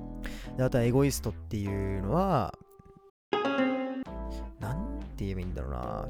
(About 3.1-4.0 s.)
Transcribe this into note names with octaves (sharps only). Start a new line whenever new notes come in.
G#4
C#4
C4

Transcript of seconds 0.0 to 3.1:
であとはエゴイストっていうのは